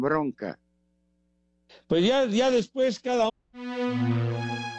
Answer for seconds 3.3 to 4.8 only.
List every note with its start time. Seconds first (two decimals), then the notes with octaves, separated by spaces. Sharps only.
3.52 B3
3.86 A#2
4.27 G#5